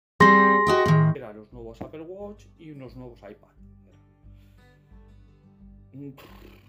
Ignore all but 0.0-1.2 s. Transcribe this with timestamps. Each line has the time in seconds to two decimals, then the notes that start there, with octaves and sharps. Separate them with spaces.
0.20 G3 C4 G#4 C6 A#6
0.67 F#4 D#5 G5
0.86 A2 D#3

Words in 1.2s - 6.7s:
eran los nuevos Apple Watch y unos nuevos iPad. Mm,